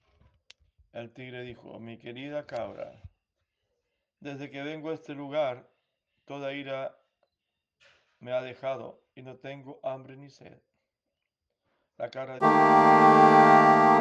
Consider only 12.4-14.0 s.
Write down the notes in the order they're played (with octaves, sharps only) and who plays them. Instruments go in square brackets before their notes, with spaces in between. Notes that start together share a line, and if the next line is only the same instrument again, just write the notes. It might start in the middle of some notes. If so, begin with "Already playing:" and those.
[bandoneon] D#3 A3 A#3 G4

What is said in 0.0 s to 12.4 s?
El tigre dijo, mi querida cabra, desde que vengo a este lugar, toda ira me ha dejado y no tengo hambre ni sed. La cabra